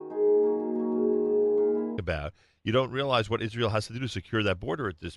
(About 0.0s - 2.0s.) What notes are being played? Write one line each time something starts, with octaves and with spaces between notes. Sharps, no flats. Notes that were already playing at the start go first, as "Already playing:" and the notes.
Already playing: D#3 C#4 F#4
G#3 D#4 G#4
A#2
F#3 A#3
A#2
F#3 A#3
G#2
D#3 G#3
G#2
D#3 G#3
A#2
A#3 E4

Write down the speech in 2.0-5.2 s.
about, you don't realize what Israel has to do to secure that border at this